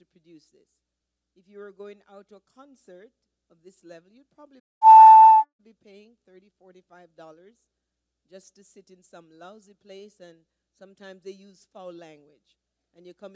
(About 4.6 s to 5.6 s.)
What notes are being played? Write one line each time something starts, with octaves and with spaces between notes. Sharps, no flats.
A5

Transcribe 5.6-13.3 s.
be paying $30, $45 just to sit in some lousy place, and sometimes they use foul language. And you come